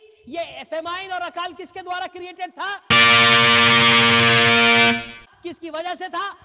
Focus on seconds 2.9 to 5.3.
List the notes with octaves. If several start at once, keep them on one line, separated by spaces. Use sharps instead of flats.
A#3 D5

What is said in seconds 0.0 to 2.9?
ये एफेमाइन और अकाल किसके द्वारा क्रिएटेड था?